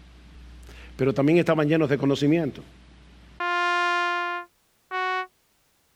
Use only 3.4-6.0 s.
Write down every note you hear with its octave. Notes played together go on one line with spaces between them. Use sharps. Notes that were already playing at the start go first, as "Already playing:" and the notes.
Already playing: F4
F#4